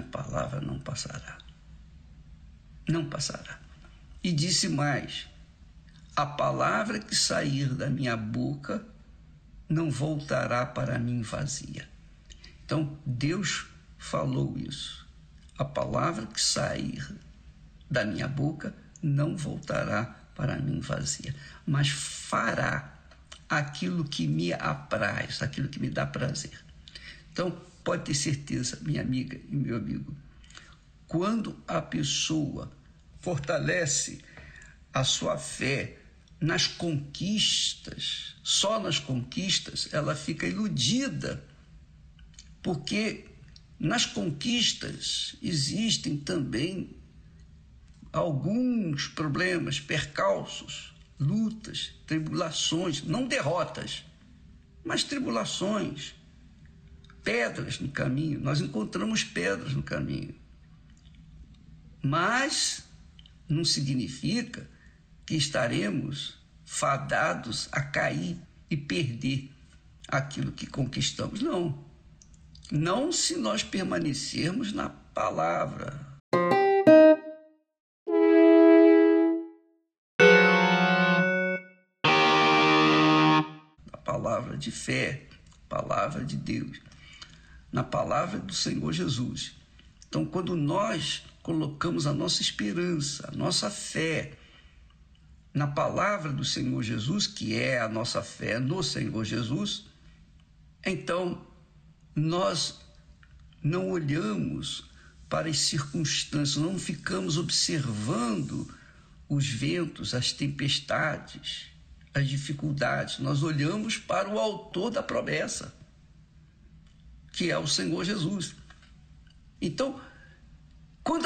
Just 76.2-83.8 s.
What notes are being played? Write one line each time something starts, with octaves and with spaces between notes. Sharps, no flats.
F3
G4
D#4
E4 G#4
F3 F#3 G#4 B4 F#6 C#7 E7
D#3 G4